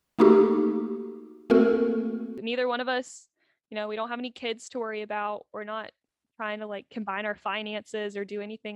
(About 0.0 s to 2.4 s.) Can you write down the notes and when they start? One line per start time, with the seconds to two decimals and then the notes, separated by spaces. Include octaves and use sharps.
0.19 A3 A#3 D#4 F#4 G4 A4
1.50 A3 A#3 C4 F#4 A4 A#4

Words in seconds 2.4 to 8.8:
neither one of us, you know, we don't have any kids to worry about. We're not trying to like combine our finances or do anything